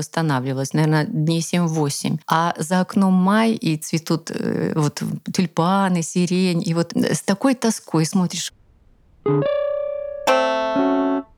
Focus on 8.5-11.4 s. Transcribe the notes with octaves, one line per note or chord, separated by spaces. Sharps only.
D3 G#4
C#5 D5
A3 C4
C#4 F#4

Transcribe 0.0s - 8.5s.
восстанавливалось, наверное, дней 7-8. А за окном май, и цветут э, вот тюльпаны, сирень, и вот с такой тоской смотришь